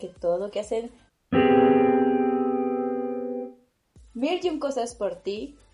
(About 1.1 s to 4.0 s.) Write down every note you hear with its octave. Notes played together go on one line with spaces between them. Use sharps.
B3 C4 G4 G#4